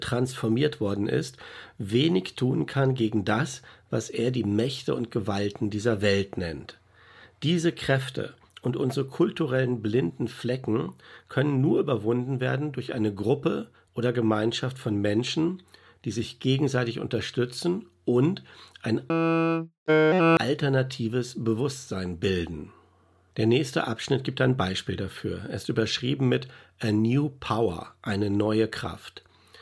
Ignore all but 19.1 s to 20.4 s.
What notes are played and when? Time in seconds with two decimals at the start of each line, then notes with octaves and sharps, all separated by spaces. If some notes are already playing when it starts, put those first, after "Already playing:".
Already playing: E3
19.88 D#3
20.12 F#3
20.20 E3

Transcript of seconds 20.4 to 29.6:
alternatives Bewusstsein bilden. Der nächste Abschnitt gibt ein Beispiel dafür. Er ist überschrieben mit A New Power, eine neue Kraft.